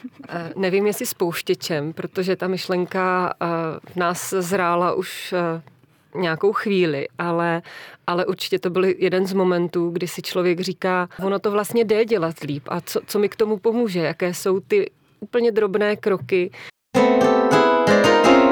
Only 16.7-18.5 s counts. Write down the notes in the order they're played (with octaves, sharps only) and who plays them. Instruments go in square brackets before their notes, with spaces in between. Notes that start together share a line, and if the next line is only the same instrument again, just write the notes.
[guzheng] A3 B3 C4
G4 A4
E4 G#4 B4 F#5
G#3 C5 D5
D#4 F4 A#4
C4 C#4 F4 G#4 E5 F5